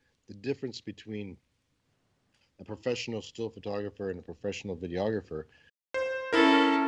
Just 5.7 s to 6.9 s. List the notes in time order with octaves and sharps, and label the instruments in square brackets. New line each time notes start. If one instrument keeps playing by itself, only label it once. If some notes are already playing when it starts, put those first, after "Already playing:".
[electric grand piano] C5
[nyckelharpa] C#4 A4 [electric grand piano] E4 A#4